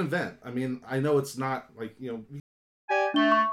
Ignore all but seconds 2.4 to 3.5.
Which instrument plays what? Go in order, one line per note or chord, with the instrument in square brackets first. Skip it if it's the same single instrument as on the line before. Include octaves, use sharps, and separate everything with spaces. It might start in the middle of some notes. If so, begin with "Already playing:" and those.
[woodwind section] G4 D5 G#5
[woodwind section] A3 [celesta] D4 G7
[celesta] C#6